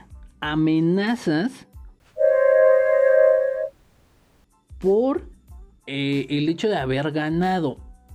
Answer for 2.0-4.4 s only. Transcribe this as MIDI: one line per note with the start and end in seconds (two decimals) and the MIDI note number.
2.17 3.64 72
2.17 3.64 73
2.17 3.64 75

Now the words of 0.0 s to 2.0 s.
amenazas